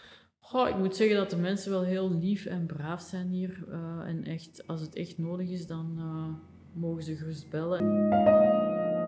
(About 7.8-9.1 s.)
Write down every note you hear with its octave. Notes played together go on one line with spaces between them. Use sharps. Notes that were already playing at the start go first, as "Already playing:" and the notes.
Already playing: G#2 F3 D#5
F5
D#5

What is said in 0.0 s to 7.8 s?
Goh, ik moet zeggen dat de mensen wel heel lief en braaf zijn hier. eh, en echt, als het echt nodig is, dan eh, mogen ze gerust bellen.